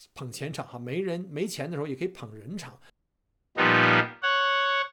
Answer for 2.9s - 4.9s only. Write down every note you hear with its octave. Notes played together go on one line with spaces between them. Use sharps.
A#2 F3 G3 B3 D#4
C#5 F#5